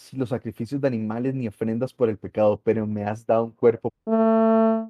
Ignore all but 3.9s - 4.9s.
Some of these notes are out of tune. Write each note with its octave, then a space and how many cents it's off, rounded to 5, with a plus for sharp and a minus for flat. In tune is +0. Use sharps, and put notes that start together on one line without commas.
A3 +25